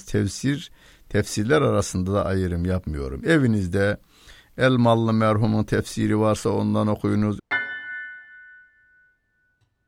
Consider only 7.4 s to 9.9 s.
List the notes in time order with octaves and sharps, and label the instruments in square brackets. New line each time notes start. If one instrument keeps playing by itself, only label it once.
[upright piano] F#6 A6 C7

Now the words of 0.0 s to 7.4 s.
tefsir, tefsirler arasında da ayrım yapmıyorum. Evinizde Elmalı merhumun tefsiri varsa ondan okuyunuz.